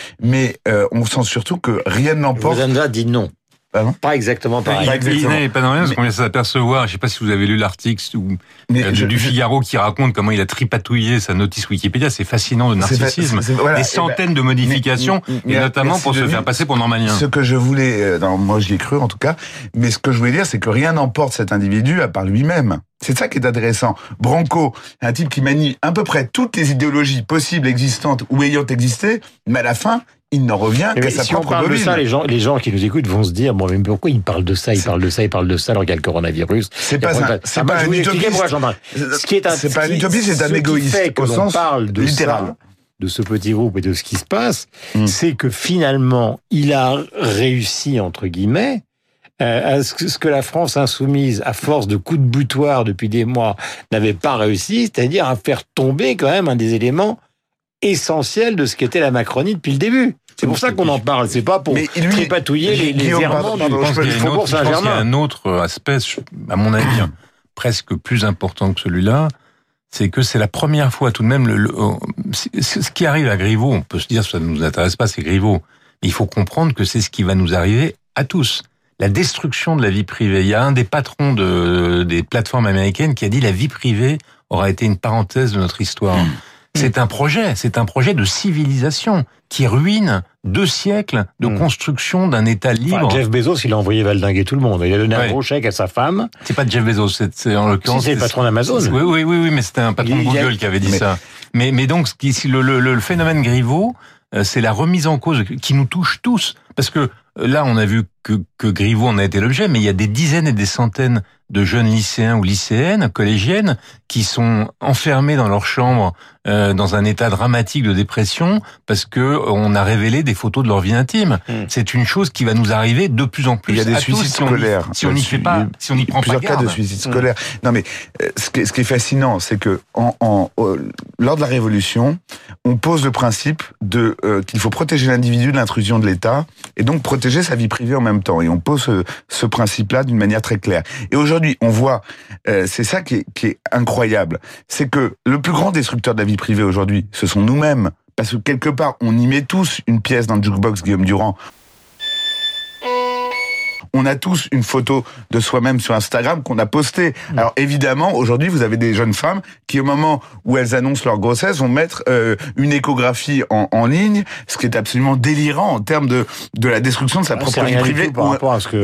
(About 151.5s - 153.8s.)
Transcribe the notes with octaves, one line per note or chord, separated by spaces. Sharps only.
A6
B3
C#7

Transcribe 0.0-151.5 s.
mais euh, on sent surtout que rien n'emporte. Rosenda dit non. Pas exactement Il, pareil. Pas il exactement. n'est pas dans rien, parce qu'on vient de s'apercevoir, je sais pas si vous avez lu l'article euh, du je- Figaro qui raconte comment il a tripatouillé sa notice Wikipédia, c'est fascinant de c'est- narcissisme. voilà, Des et ben, centaines de modifications, mais- mais- et notamment pour se faire passer pour normalien. Ce que je voulais, euh, non, moi j'y ai cru en tout cas, mais ce que je voulais dire, c'est que rien n'emporte cet individu à part lui-même. C'est ça qui est intéressant. Branco, un type qui manie à peu près toutes les idéologies possibles, existantes ou ayant existé, mais à la fin, il n'en revient qu'à sa si on propre parle de ça, les gens, les gens qui nous écoutent vont se dire, bon, mais pourquoi il parle de ça, il C'est- parle de ça, il parle de ça alors qu'il y a le coronavirus? C'est pas pas un, c'est Ah, pas un utopiste. parle. Ce qui est un, C'est pas un utopiste, c'est ce un égoïste au sens parle de littéral. ça, de ce petit groupe et de ce qui se passe, Mm. c'est que finalement, il a réussi, entre guillemets, euh, à ce que la France insoumise, à force de coups de butoir depuis des mois, n'avait pas réussi, c'est-à-dire à faire tomber quand même un des éléments essentiels de ce qu'était la Macronie depuis le début. C'est pour ça qu'on en parle, c'est pas pour Mais lui- tripatouiller les, les errements du, faubourg pense qu'il y a Saint-Germain. un autre aspect, à mon avis, presque plus important que celui-là, c'est que c'est la première fois tout de même, le, le- ce qui arrive à Griveaux, on peut se dire ça ne nous intéresse pas, c'est Griveaux. Mais il faut comprendre que c'est ce qui va nous arriver à tous. La destruction de la vie privée. Il y a un des patrons de, des plateformes américaines qui a dit la vie privée aura été une parenthèse de notre histoire. C'est un projet, c'est un projet de civilisation qui ruine deux siècles de Mm. construction d'un État libre. Enfin, Jeff Bezos, il a envoyé valdinguer tout le monde. Il a donné un gros chèque à sa femme. C'est pas Jeff Bezos, c'est en Si, l'occurrence. c'est le patron d'Amazon. Oui, oui, oui, oui, mais c'était un patron Il de a- Google qui avait dit Mais- ça. Mais, mais donc, ce qui, si le, le, le phénomène Griveaux, euh, c'est la remise en cause qui nous touche tous. Parce que euh, là, on a vu que, que Griveaux en a été l'objet, mais il y a des dizaines et des centaines de jeunes lycéens ou lycéennes, collégiennes, qui sont enfermés dans leur chambre euh, dans un état dramatique de dépression parce que euh, on a révélé des photos de leur vie intime. Mm. C'est une chose qui va nous arriver de plus en plus. Il y a des tous suicides y- scolaires. Si on n'y fait pas, si on n'y prend pas plusieurs cas garde. de suicide scolaire. Non mais euh, ce qui est, ce qui est fascinant, c'est que en, en, lors de la Révolution, on pose le principe de euh, qu'il faut protéger l'individu de l'intrusion de l'État et donc protéger sa vie privée en même temps. Et on pose ce, principe-là d'une manière très claire. Et aujourd'hui, on voit, euh, c'est ça qui est, qui est incroyable, c'est que le plus grand destructeur de la vie privée aujourd'hui, ce sont nous-mêmes. Parce que quelque part, on y met tous une pièce dans le jukebox Guillaume Durand.